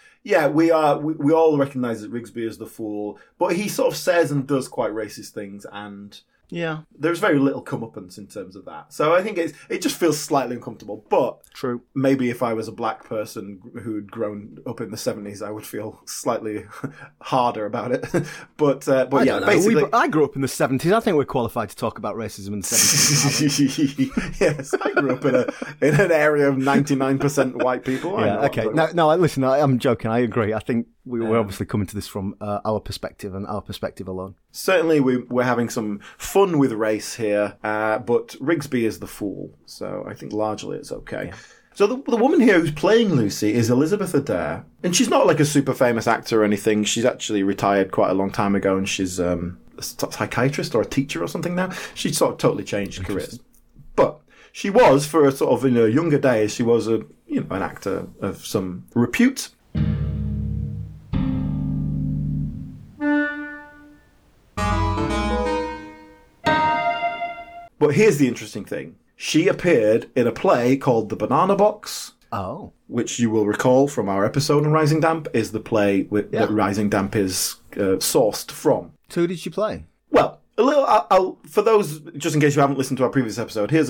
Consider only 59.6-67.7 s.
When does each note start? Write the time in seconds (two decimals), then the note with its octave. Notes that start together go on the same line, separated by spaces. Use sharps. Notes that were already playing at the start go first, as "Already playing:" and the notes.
59.75 C#2 G#2 D#3 G#3
61.12 D1 G2 C4
63.00 D4
64.57 G#1 F#2 G#3 D6
64.72 E4
64.97 B1 D3 A3 E4
65.10 G#3
65.31 B4
65.45 D#4
66.46 D#4 F5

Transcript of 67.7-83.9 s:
But here's the interesting thing: she appeared in a play called The Banana Box Oh. which you will recall from our episode on Rising Damp, is the play with, Yeah. that Rising Damp is uh, sourced from. So who did she play? Well, a little. I'll, I'll, for those, just in case you haven't listened to our previous episode, here's